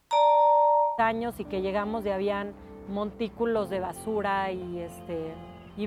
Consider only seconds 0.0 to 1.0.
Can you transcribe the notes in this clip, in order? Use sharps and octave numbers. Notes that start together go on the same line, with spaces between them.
D5 A5 A#5